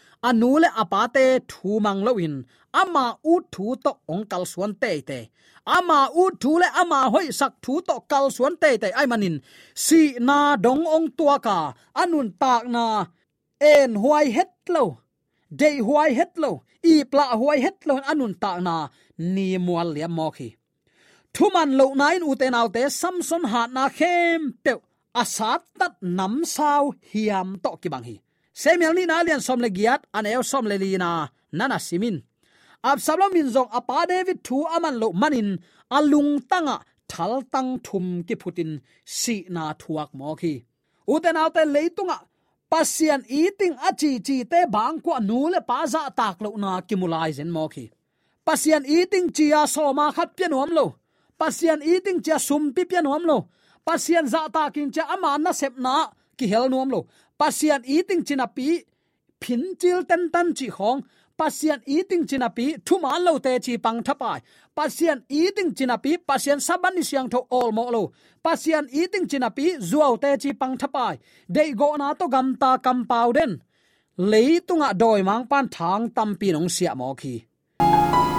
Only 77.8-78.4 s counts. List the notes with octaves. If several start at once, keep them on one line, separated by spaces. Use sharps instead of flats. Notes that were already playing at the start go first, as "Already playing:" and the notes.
Already playing: F2 D3 F3 F5 G#5
G#5
B5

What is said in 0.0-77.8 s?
anule apate thu mang loin ama u thu to ong kal suan te te. Ama u thu le ama hoi sak thu to kal suan te te, ai manin si na dong ong tua ka, anun tak na, en huai het lo, dei huai het lo, i pla huai het lo, anun ta na, ni mual le mo khi thuman lo nain uten autte samson ha na khem pe asat tat nam sao hiam to ki bang hi. Semial ni na lian som le giat an el som le li na. Nana simin. Absalom min zong, apa david thu aman lo manin, alung tanga, thal tang thum ki phutin, si na thuak mo khi uten autte leitunga, pasian eating achi chi te bang ko nu le pa za tak lo na kimulai zen mo khi pasian eating chia so ma khat pian hom lo pasian eating cha sum pi pian hom lo. Pasian za ta kin cha ama na sep na ki hel nuam lo. Pasian eating china pi phin chil tan tan chi khong pasian eating china pi, thu ma lo te chi pang tha pai pasian eating china pi, pasian saban ni siang tho all mo lo. Pasian eating china pi zuaw te chi pang tha pai dei go na to gam ta kam pau den. Leitunga doi mang pan thang tam pi nong sia mo khi.